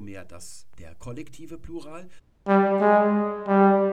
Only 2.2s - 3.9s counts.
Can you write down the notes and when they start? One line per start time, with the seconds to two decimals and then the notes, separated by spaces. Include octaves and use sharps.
2.48 G3
2.81 G#3
3.48 G3